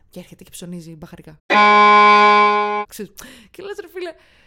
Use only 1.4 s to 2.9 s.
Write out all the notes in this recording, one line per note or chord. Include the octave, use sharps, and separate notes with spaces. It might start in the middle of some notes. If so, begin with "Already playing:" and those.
G#3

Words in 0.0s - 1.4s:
Και έρχεται και ψωνίζει μπαχαρικά.